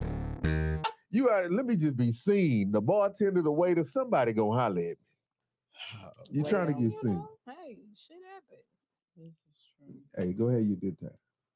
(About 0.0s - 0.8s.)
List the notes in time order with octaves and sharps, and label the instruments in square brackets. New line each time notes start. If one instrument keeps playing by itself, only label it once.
[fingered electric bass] D1
[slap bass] D#2 [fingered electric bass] D#3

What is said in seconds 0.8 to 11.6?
You are, let me just be seen. The bartender, the waiter, somebody gonna holler at me. You're trying to get seen. know, Hey, shit happens. This is true. Hey, go ahead, you did that.